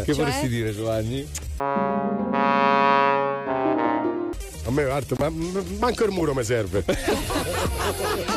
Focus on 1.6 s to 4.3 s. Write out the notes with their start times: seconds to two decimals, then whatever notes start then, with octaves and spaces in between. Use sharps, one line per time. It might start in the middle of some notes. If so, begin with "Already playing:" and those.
Already playing: C#3
1.76 G3
1.90 G#3
2.05 A#3
2.19 C4
2.33 C#3
3.46 C3 C#4
3.65 D#4
3.75 A#2
3.85 D#4
4.04 F4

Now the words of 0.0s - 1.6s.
che Cioè? vorresti dire Giovanni?